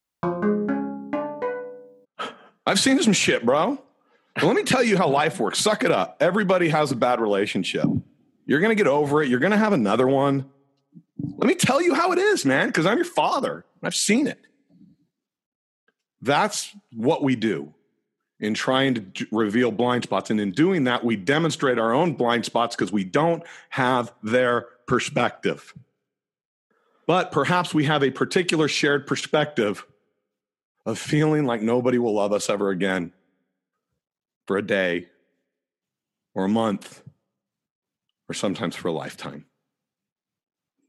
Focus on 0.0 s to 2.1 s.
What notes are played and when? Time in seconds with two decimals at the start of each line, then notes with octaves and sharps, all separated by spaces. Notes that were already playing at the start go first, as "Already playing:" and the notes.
0.23 F3
0.42 G#3
0.69 C#4
1.13 D4
1.42 B4